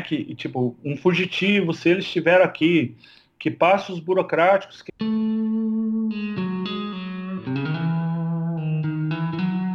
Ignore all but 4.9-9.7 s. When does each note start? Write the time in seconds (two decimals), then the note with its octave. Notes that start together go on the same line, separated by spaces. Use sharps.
5.01 A3
6.11 G#3
6.38 F#3
6.65 G#3
6.92 F#3
7.38 A2
7.47 C3
7.56 C#3
7.65 D#3
7.74 E3
8.57 D#3
8.84 D#3
9.11 E3
9.33 E3
9.39 F#3